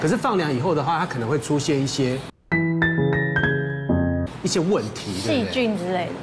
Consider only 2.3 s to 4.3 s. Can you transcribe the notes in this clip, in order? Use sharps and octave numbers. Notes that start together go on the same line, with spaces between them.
E3 B6
A6
C#3
A#6
G6
C#3 G#6
F2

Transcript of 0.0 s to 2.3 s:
可是放凉以后的话，它可能会出现一些